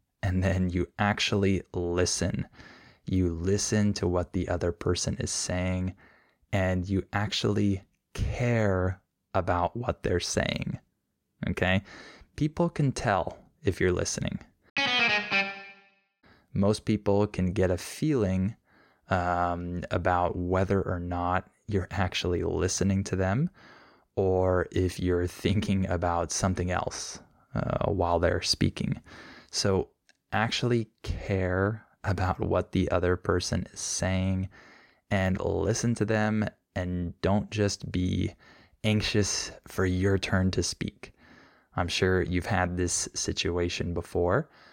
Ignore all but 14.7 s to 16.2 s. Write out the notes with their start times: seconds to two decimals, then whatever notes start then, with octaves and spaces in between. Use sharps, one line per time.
14.78 C#4
14.87 B3
14.99 A#3
15.09 G#3
15.32 G3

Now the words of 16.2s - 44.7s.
Most people can get a feeling um, about whether or not you're actually listening to them or if you're thinking about something else uh, while they're speaking. So actually care about what the other person is saying and listen to them and don't just be anxious for your turn to speak. I'm sure you've had this situation before